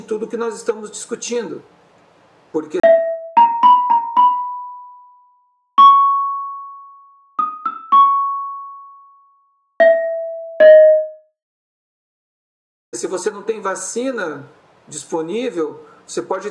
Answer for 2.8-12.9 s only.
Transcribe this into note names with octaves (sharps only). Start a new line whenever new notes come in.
E5
A#5
B5
A#5
B5
C#6
D#6
E6
C#6
E5
D#5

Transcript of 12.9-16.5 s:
se você não tem vacina disponível, você pode